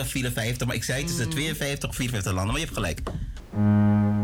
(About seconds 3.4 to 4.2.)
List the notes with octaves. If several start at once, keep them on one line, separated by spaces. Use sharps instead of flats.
G#2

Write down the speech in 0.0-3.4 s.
of 54, maar ik zei het is de 52 of 54 landen, maar je hebt gelijk.